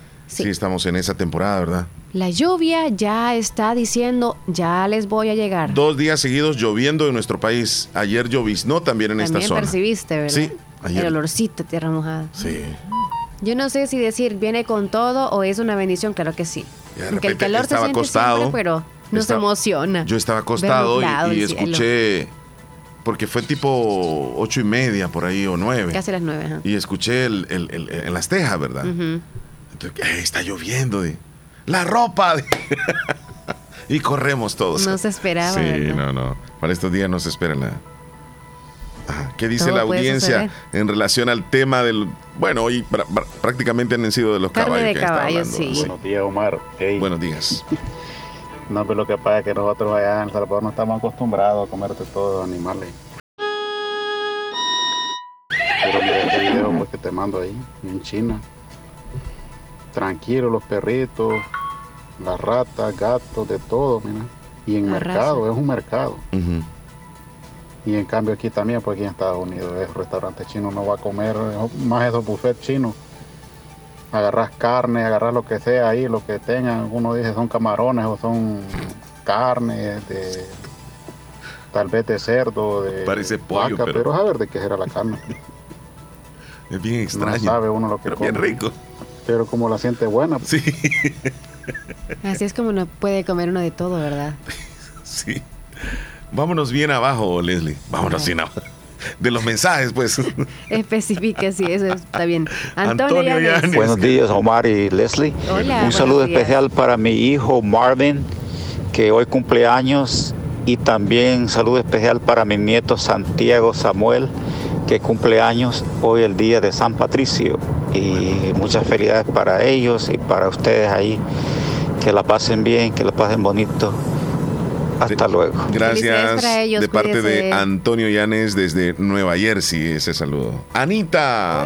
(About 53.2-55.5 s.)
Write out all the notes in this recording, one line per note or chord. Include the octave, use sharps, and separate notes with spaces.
G#4 G#6
B5 A#6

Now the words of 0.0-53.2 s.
Sí. estamos en esa temporada, ¿verdad? La lluvia ya está diciendo, ya les voy a llegar. Dos días seguidos lloviendo en nuestro país. Ayer lloviznó también en También esta zona. percibiste, ¿verdad? Sí, ayer. El olorcito de tierra mojada. Sí. Yo no sé si decir viene con todo o es una bendición, claro que sí. Porque el calor se siente acostado, siempre, pero no estaba- emociona. Yo estaba acostado y, escuché, porque fue tipo ocho y media por ahí o nueve. Casi las nueve, ajá. Y escuché el, el- el- en las tejas, ¿verdad? Entonces, "Eh, está lloviendo. de, La ropa. y corremos todos. No se esperaba, Sí, ¿verdad? no, no. Para estos días no se espera nada. ¿Qué dice Todo la audiencia en relación al tema del... Bueno, hoy prácticamente han sido de los Carne caballos. de que está caballo, hablando, sí. Buenos días, Omar. Hey. Buenos días. No, pero lo que pasa es que nosotros allá en El Salvador no estamos acostumbrados a comerte todos los animales.